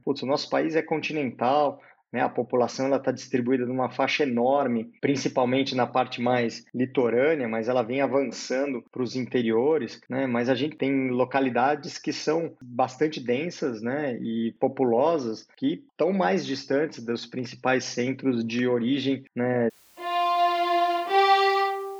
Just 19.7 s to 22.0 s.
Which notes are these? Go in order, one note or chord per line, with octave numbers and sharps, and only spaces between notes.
F4
G4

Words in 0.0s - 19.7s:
Putz, o nosso país é continental? A população está distribuída numa faixa enorme, principalmente na parte mais litorânea, mas ela vem avançando para os interiores. Né? Mas a gente tem localidades que são bastante densas né? e populosas, que estão mais distantes dos principais centros de origem né?